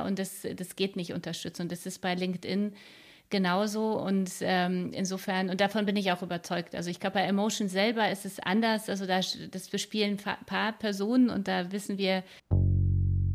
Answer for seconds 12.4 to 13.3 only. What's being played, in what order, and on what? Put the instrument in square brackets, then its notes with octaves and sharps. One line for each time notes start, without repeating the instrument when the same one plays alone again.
[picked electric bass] F#1